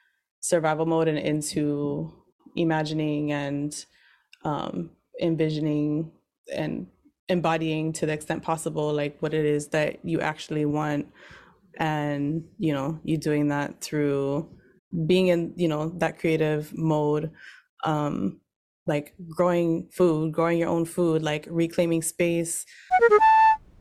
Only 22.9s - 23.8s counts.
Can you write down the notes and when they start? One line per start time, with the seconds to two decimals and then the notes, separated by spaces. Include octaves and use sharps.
22.91 F#5
23.00 A#4
23.10 G#4
23.20 A5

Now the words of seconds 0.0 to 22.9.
survival mode and into imagining and um, envisioning and embodying to the extent possible like what it is that you actually want and you know you doing that through being in you know that creative mode um, like growing food, growing your own food, like reclaiming space,